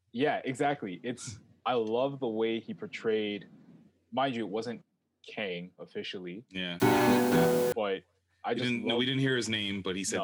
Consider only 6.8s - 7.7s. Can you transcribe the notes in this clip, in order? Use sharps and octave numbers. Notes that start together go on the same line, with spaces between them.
G2 B2
B3
E2 B3